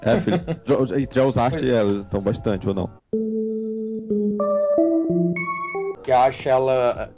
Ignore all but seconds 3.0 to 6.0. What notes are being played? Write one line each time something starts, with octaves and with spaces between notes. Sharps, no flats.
A3
G#3
D5
E4
F3
C#6
G4